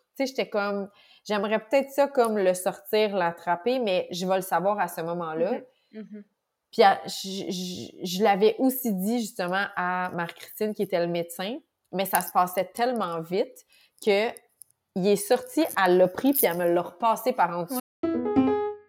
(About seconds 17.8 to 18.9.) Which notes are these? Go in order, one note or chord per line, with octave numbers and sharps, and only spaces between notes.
E4
B3
G#4
C4
G#4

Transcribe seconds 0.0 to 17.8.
Tu sais, j'étais comme, j'aimerais peut-être ça comme le sortir, l'attraper, mais je vais le savoir à ce moment-là. Mm-hmm. Mm-hmm. Puis je, l'avais aussi dit justement à Marc-Christine qui était le médecin, mais ça se passait tellement vite que il est sorti, elle l'a pris, puis elle me l'a repassé par en dessous.